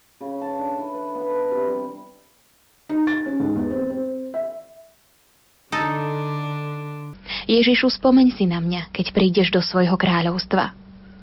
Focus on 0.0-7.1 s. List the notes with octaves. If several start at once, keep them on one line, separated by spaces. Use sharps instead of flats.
C#3
A5
D4
E3
B4
B3
B4
C3
G3
D#4
A6
C#4
G#2
E2
C4
C4
E5
D3 D4 D#4 A4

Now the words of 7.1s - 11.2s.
Ježišu, spomeň si na mňa, keď prídeš do svojho kráľovstva